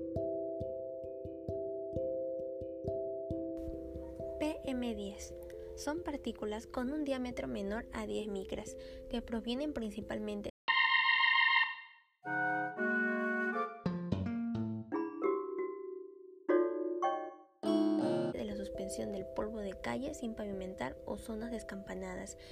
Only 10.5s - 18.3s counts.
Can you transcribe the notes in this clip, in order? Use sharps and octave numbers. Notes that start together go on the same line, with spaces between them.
A#5 C6
G#2 C#3 F3 D#4 F#5
G#3 A#3 F#4
G#4 A4 C5 F5 D6
F3
F#2
A#3
A2
D4 E4 G#4 B5
F#4 G4 A#4
F#4
D#4 F4 F#4 A4 C#5 D5
C#5 D#5 G5 C#6
C#2 D#4 E4 C#6
C2 A#2 D#3 C#5